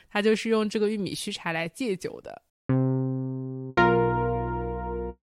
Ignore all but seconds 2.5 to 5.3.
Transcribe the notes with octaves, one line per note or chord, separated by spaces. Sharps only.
C3
B1 F4 A#4